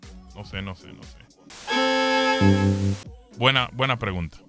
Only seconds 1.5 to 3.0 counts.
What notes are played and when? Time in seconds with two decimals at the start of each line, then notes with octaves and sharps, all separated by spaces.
1.68 C4 A4 G#6
2.41 G2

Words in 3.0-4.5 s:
Buena, buena pregunta.